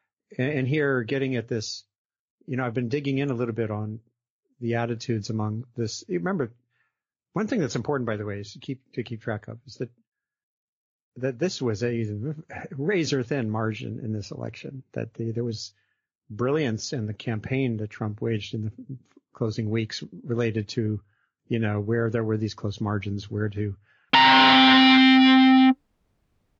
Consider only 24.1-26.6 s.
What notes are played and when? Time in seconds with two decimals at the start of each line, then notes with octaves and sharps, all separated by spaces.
24.14 C4 A#5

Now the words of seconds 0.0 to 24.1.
And, here, getting at this, you know, I've been digging in a little bit on the attitudes among this. Remember, one thing that's important, by the way, is to keep to keep track of is that that this was a razor thin margin in this election. That the, there was brilliance in the campaign that Trump waged in the closing weeks related to you know, where there were these close margins, where to,